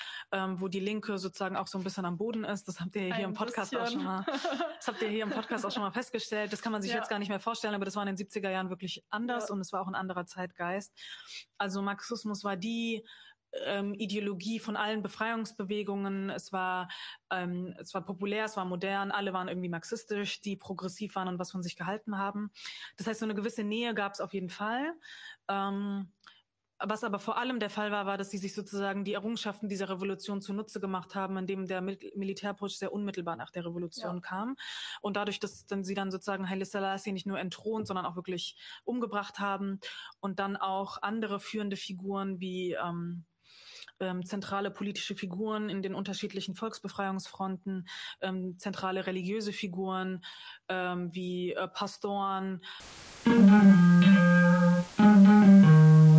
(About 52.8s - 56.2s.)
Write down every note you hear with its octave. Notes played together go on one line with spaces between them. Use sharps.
A#3
G3
G#3
G3
F3
G3
F3
G#3
G3
G#3
G3
D#3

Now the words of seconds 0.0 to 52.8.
ähm, wo die Linke sozusagen auch so ein bisschen am Boden ist, das habt ihr hier ein im Podcast bisschen. auch schon mal, das habt ihr hier im Podcast auch schon mal festgestellt. Das kann man sich ja. jetzt gar nicht mehr vorstellen, aber das war in den 70er Jahren wirklich anders ja. und es war auch ein anderer Zeitgeist. Also Marxismus war die ähm, Ideologie von allen Befreiungsbewegungen. Es war, ähm, es war populär, es war modern, alle waren irgendwie marxistisch, die progressiv waren und was von sich gehalten haben. Das heißt, so eine gewisse Nähe gab es auf jeden Fall. Ähm, was aber vor allem der Fall war, war, dass sie sich sozusagen die Errungenschaften dieser Revolution zunutze gemacht haben, indem der Mil Militärputsch sehr unmittelbar nach der Revolution ja. kam. Und dadurch, dass dann sie dann sozusagen Haile Selassie nicht nur entthront, sondern auch wirklich umgebracht haben und dann auch andere führende Figuren wie ähm, ähm, zentrale politische Figuren in den unterschiedlichen Volksbefreiungsfronten, ähm, zentrale religiöse Figuren ähm, wie äh, Pastoren,